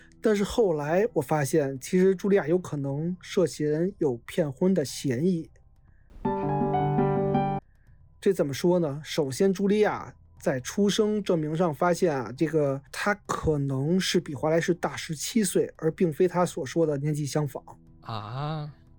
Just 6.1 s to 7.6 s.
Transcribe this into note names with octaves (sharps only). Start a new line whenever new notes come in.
G3 A5
D3
G#5
G3
F#5
D3
G3 G5
G3
G3 G5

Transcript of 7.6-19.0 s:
这怎么说呢？首先，茱莉亚。在出生证明上发现啊，这个她可能是比华莱士大十七岁，而并非他所说的年纪相仿啊。